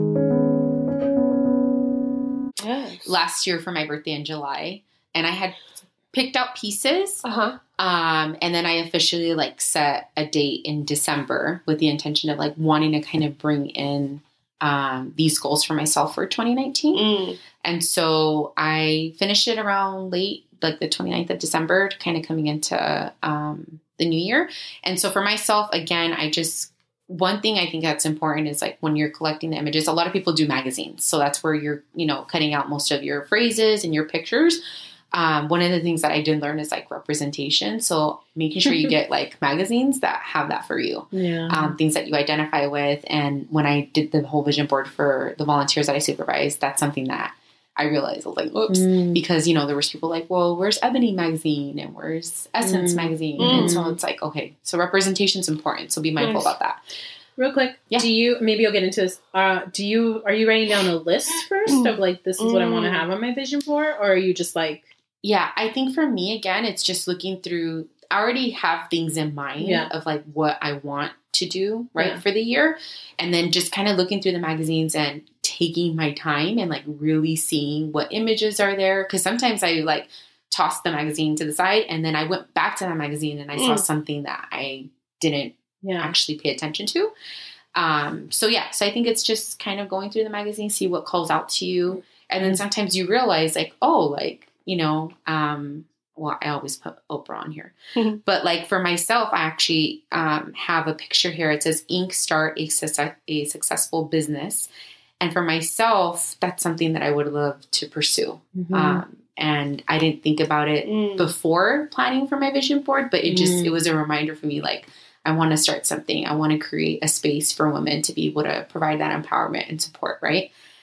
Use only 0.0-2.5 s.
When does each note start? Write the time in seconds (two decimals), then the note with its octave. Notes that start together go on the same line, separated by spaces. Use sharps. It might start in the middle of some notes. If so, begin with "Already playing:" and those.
Already playing: D#3 G#3
0.16 C#4
0.30 B3
0.88 C#4
1.01 C#4
1.16 B3
1.31 C#4
1.45 B3